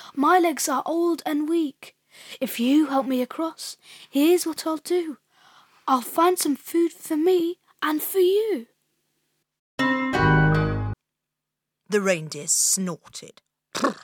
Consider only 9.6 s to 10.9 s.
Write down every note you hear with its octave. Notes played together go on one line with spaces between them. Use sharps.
C4
G#1 D#3 G3 F#4 F#5
G#3